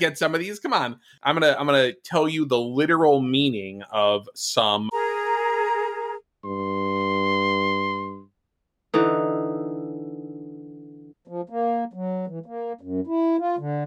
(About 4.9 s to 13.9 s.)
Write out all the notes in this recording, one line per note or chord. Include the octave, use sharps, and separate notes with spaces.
G#4 A#4 A#5
G2 C6
D3 E3 D#4
F3
A#3
F#3
E3
A#3
F#2
E4
F4
D3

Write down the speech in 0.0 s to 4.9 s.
get some of these. Come on. I'm gonna I'm gonna tell you the literal meaning of some